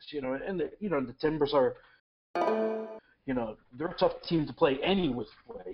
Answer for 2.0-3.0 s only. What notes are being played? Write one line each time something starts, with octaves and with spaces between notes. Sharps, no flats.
F3
E4
A3